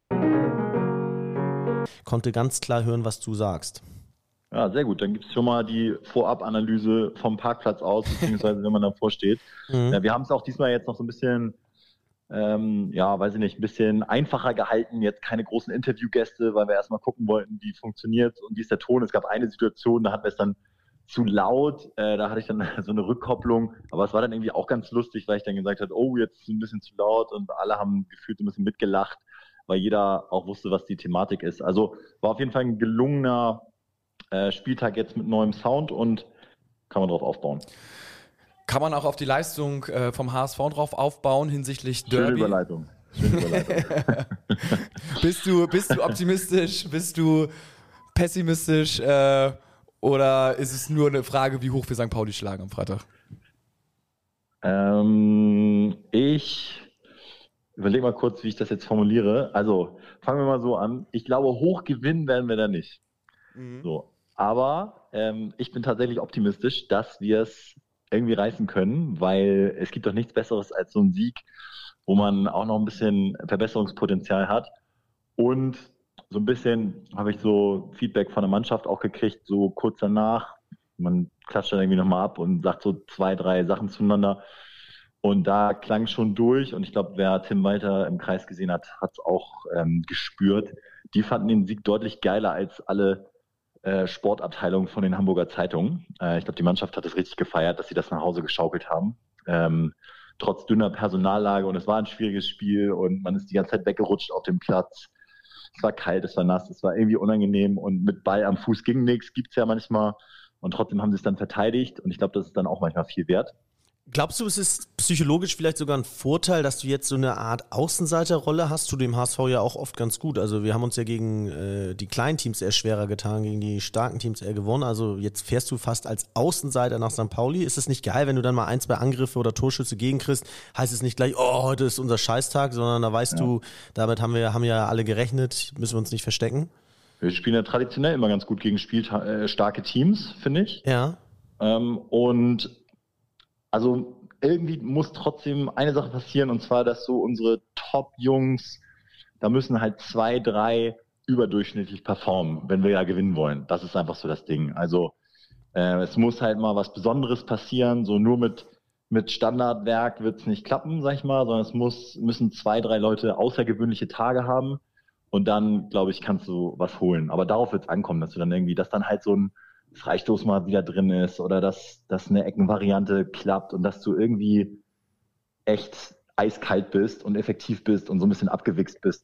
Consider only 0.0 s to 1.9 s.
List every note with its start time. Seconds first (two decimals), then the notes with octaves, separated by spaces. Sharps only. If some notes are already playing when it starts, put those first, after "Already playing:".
0.11 B2 F#3 G#3 F#4
0.22 D#3 D#4
0.32 C#3 C#4
0.43 A#3
0.58 G#3
0.73 C#3 F#3 A#3
1.36 C#3 F#3
1.67 A#3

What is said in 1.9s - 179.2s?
konnte ganz klar hören, was du sagst. Ja, sehr gut. Dann gibt es schon mal die Vorab-Analyse vom Parkplatz aus, beziehungsweise wenn man davor steht. Mhm. Ja, wir haben es auch diesmal jetzt noch so ein bisschen, ähm, ja, weiß ich nicht, ein bisschen einfacher gehalten. Jetzt keine großen Interviewgäste, weil wir erstmal gucken wollten, wie funktioniert und wie ist der Ton. Es gab eine Situation, da hatten wir es dann zu laut, äh, da hatte ich dann so eine Rückkopplung, aber es war dann irgendwie auch ganz lustig, weil ich dann gesagt habe, oh, jetzt ist ein bisschen zu laut und alle haben gefühlt ein bisschen mitgelacht, weil jeder auch wusste, was die Thematik ist. Also war auf jeden Fall ein gelungener äh, Spieltag jetzt mit neuem Sound und kann man drauf aufbauen. Kann man auch auf die Leistung äh, vom HSV drauf aufbauen hinsichtlich Derby? Schöne Überleitung. Schöne Überleitung. bist, du, bist du optimistisch? Bist du pessimistisch? Äh, oder ist es nur eine Frage, wie hoch wir St. Pauli schlagen am Freitag? Ähm, ich überlege mal kurz, wie ich das jetzt formuliere. Also fangen wir mal so an. Ich glaube, hoch gewinnen werden wir da nicht. Mhm. So. Aber ähm, ich bin tatsächlich optimistisch, dass wir es irgendwie reißen können, weil es gibt doch nichts Besseres als so ein Sieg, wo man auch noch ein bisschen Verbesserungspotenzial hat. Und so ein bisschen habe ich so Feedback von der Mannschaft auch gekriegt, so kurz danach. Man klatscht dann irgendwie nochmal ab und sagt so zwei, drei Sachen zueinander. Und da klang schon durch. Und ich glaube, wer Tim Walter im Kreis gesehen hat, hat es auch ähm, gespürt. Die fanden den Sieg deutlich geiler als alle äh, Sportabteilungen von den Hamburger Zeitungen. Äh, ich glaube, die Mannschaft hat es richtig gefeiert, dass sie das nach Hause geschaukelt haben. Ähm, trotz dünner Personallage und es war ein schwieriges Spiel und man ist die ganze Zeit weggerutscht auf dem Platz. Es war kalt, es war nass, es war irgendwie unangenehm und mit Ball am Fuß ging nichts, gibt's ja manchmal. Und trotzdem haben sie es dann verteidigt und ich glaube, das ist dann auch manchmal viel wert. Glaubst du, es ist psychologisch vielleicht sogar ein Vorteil, dass du jetzt so eine Art Außenseiterrolle hast? Zu dem HSV ja auch oft ganz gut. Also wir haben uns ja gegen äh, die kleinen Teams eher schwerer getan, gegen die starken Teams eher gewonnen. Also jetzt fährst du fast als Außenseiter nach St. Pauli. Ist es nicht geil, wenn du dann mal ein, zwei Angriffe oder Torschüsse gegenkriegst? Heißt es nicht gleich, oh, heute ist unser Scheißtag, sondern da weißt ja. du, damit haben wir haben ja alle gerechnet, müssen wir uns nicht verstecken. Wir spielen ja traditionell immer ganz gut gegen Spiel, äh, starke Teams, finde ich. Ja. Ähm, und also irgendwie muss trotzdem eine Sache passieren und zwar, dass so unsere Top-Jungs, da müssen halt zwei, drei überdurchschnittlich performen, wenn wir ja gewinnen wollen. Das ist einfach so das Ding. Also äh, es muss halt mal was Besonderes passieren. So nur mit mit Standardwerk wird es nicht klappen, sag ich mal, sondern es muss müssen zwei, drei Leute außergewöhnliche Tage haben und dann, glaube ich, kannst du was holen. Aber darauf wird es ankommen, dass du dann irgendwie, dass dann halt so ein Freistoß mal wieder drin ist oder dass, dass eine Eckenvariante klappt und dass du irgendwie echt eiskalt bist und effektiv bist und so ein bisschen abgewichst bist.